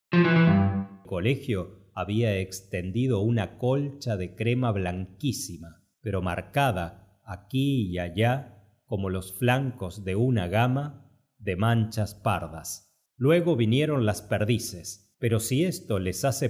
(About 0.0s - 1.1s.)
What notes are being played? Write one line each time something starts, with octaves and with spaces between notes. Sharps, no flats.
F3
E3
E3
G2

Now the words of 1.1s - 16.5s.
colegio había extendido una colcha de crema blanquísima, pero marcada aquí y allá como los flancos de una gama de manchas pardas. Luego vinieron las perdices, pero si esto les hace